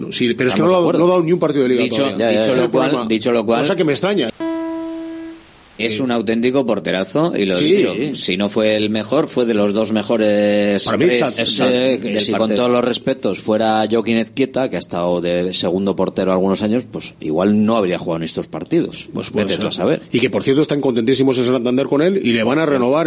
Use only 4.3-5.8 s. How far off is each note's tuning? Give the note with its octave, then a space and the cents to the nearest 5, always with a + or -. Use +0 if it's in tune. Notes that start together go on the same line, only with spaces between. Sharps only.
E4 -15